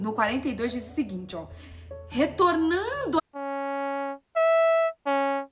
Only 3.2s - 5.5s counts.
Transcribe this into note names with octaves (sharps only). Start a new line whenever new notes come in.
C#4
E5
C#4